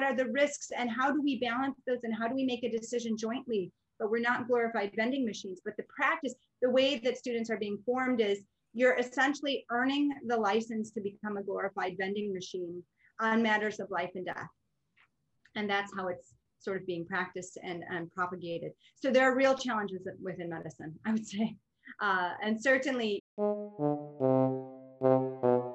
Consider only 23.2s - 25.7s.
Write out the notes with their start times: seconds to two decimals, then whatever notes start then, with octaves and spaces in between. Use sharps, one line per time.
23.39 G#3
23.79 D3
24.21 C3
25.02 C3
25.43 B2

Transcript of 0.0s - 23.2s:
are the risks and how do we balance those and how do we make a decision jointly but we're not glorified vending machines but the practice the way that students are being formed is you're essentially earning the license to become a glorified vending machine on matters of life and death. And that's how it's sort of being practiced and, and propagated. So there are real challenges within medicine i would say. Uh, and certainly